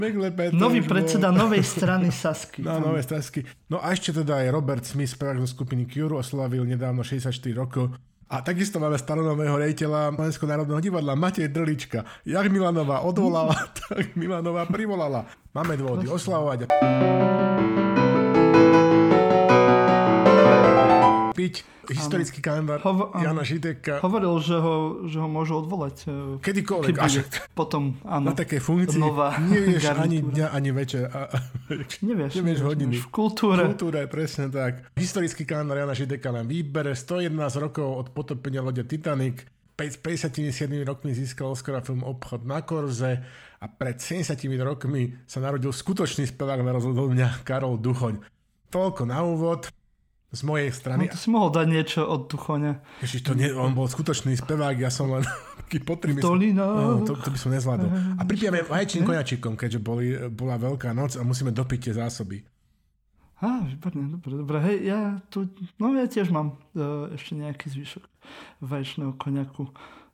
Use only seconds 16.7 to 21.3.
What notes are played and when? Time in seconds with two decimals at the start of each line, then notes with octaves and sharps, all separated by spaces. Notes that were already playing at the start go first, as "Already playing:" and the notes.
Already playing: D5 F#5
16.82 C3
17.01 F#3
17.20 G3
17.39 G3
17.58 A2
17.77 G3
17.96 C3 B4
18.15 C3 A4
18.34 E3 A4
18.54 A2 B4
18.73 E3 B4
18.91 A2
19.11 F#3 A4
19.30 F#3
19.49 B2 B4
19.68 B2
19.88 F#3
20.06 A2
20.26 G3 A4 C5
20.38 B4 D5
20.45 B2
20.51 B4 D5
20.64 A2 C5 E5
20.77 E5 G5
20.83 A2
20.89 F#5 A5
21.02 A2 G5 B5